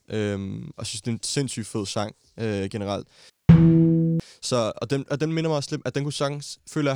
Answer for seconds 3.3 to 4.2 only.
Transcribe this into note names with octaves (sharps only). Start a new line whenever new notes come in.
E3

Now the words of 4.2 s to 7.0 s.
Så, og, den, og den minder mig også lidt, at den kunne sagtens, føler jeg,